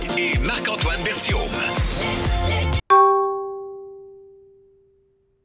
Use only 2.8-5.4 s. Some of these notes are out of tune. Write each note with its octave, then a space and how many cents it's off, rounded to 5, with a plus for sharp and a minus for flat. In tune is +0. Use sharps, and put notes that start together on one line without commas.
G4 +0 G5 +0 C#6 +0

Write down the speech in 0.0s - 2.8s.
et Marc-Antoine Berthiaume. Le,